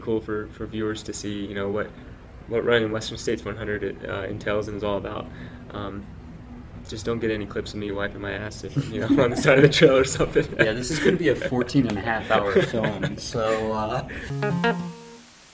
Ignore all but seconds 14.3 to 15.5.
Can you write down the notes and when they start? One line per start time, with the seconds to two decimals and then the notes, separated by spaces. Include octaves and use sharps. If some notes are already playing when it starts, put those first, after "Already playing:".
Already playing: C#3
14.43 G#3
14.50 F3
14.64 A#3
14.79 A#3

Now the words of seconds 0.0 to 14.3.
cool for, for viewers to see, you know, what what running Western States 100 uh, entails and is all about. Um, just don't get any clips of me wiping my ass, if, you know, on the side of the trail or something. yeah, this is going to be a 14 and a half hour film, so uh,